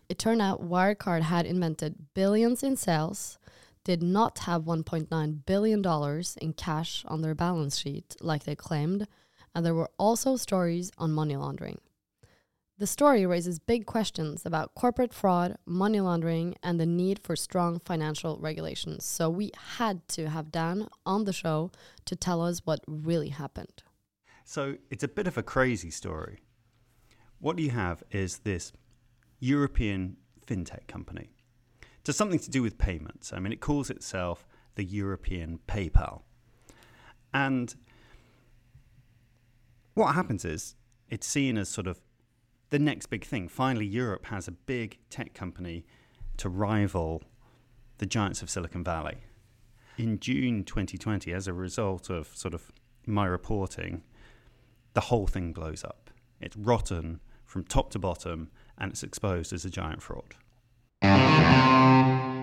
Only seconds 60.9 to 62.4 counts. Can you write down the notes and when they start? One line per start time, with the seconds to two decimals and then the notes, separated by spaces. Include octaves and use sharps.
61.04 G2
61.15 C3
61.27 D#3
61.39 E2
61.50 C3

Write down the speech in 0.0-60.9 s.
It turned out Wirecard had invented billions in sales, did not have $1.9 billion in cash on their balance sheet like they claimed, and there were also stories on money laundering. The story raises big questions about corporate fraud, money laundering, and the need for strong financial regulations. So we had to have Dan on the show to tell us what really happened. So it's a bit of a crazy story. What you have is this European fintech company to something to do with payments. I mean, it calls itself the European PayPal. And what happens is it's seen as sort of the next big thing. Finally, Europe has a big tech company to rival the giants of Silicon Valley. In June 2020, as a result of sort of my reporting, the whole thing blows up. It's rotten from top to bottom and it's exposed as a giant fraud.